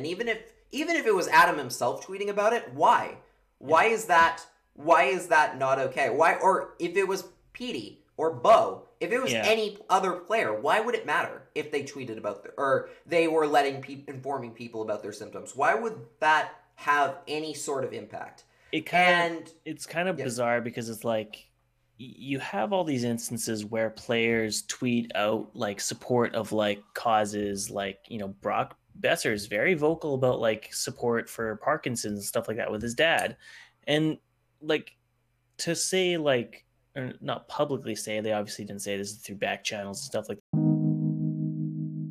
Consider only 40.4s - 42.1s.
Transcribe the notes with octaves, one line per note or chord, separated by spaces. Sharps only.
D#3 G#3 B3 D#4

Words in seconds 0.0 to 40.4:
And even if even if it was adam himself tweeting about it why? Why is that why is that not okay? Why or if it was Petey or Bo, if it was Yeah. any other player, why would it matter if they tweeted about their, or they were letting pe- informing people about their symptoms? Why would that have any sort of impact? it kind of And it's kind of Yeah. bizarre because it's like you have all these instances where players tweet out like support of like causes like you know Brock Boeser is very vocal about like support for Parkinson's and stuff like that with his dad and like to say like or not publicly say they obviously didn't say this through back channels and stuff like